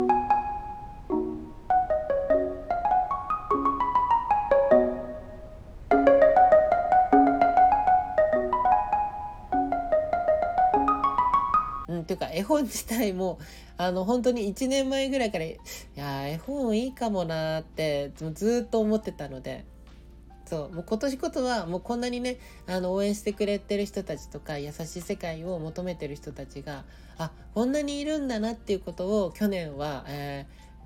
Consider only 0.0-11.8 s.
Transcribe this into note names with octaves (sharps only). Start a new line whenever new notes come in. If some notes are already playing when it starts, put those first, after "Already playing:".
Already playing: B3 F#4
G#5
G#5
A#3 D#4 F#4
F#5
D#5
C#5
C#4 F#4 D#5
F5
G#5
F#5
C#6
D#6
C#4 F4 G#4 C#6
C#6
B5
B5
A#5
G#5
C#5
B3 F#4 D#5
C#4 G#4 F5
C#5
D#5
F#5
D#5
F5
F#5
C#4 G#4 F#5
F5
F5
F#5
G#5
F#5
D#5
B3 F#4 D#5
B5
F#5
G#5
G#5
C#4 F#4 F#5
F5
D#5
F5
D#5
F5
F#5
C#4 G#4 G#5
D#6
C#6
B5
C#6
D#6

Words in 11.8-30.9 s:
うん、ていうか絵本自体も、あの、本当に1年前ぐらいから、い や絵本いいかもなってずっと思ってたので、そう、もう今年こそはもうこんなにね、あの、応援してくれてる人たちとか、優しい世界を求めてる人たちが、あ、こんなにいるんだなっていうことを去年は、えー